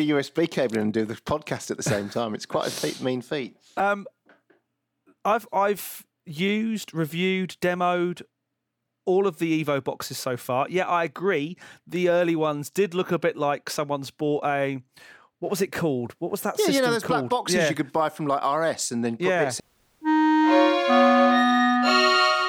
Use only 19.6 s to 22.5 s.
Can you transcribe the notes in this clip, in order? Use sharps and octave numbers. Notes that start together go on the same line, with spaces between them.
D#4
F4 C#5
B3
A#6
F#4 D#5 F6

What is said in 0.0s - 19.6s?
USB cable in and do the podcast at the same time. It's quite a mean feat. Um, I've I've used, reviewed, demoed all of the Evo boxes so far. Yeah, I agree. The early ones did look a bit like someone's bought a what was it called? What was that? Yeah, you know, those called? black boxes yeah. you could buy from like RS and then put yeah. bits